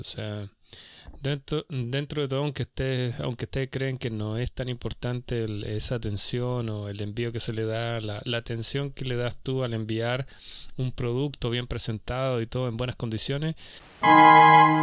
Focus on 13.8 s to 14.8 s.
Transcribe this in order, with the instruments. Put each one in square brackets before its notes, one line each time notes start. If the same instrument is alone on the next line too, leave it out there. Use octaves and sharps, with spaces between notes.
[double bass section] D#3 [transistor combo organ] G#5 B5 C6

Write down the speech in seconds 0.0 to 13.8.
O sea, Dentro, dentro de todo, aunque ustedes, aunque ustedes creen que no es tan importante esa atención o el envío que se le da, la, atención que le das tú al enviar un producto bien presentado y todo en buenas condiciones,